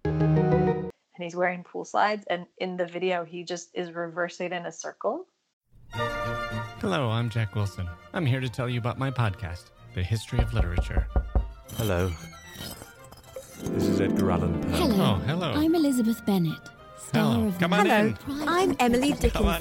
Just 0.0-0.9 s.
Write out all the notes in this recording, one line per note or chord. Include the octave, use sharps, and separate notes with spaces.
D#2 G#4
D#3 G#4
F#3 A#4
D#2 B4
A#4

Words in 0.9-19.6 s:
and he's wearing pool slides and in the video he just is reversing in a circle Hello, I'm Jack Wilson. I'm here to tell you about my podcast, The History of Literature. Hello. This is Edgar Allan Poe. Hello. Oh, hello. I'm Elizabeth Bennet, star Hello. of Come on Hello. in. I'm Emily Come on in.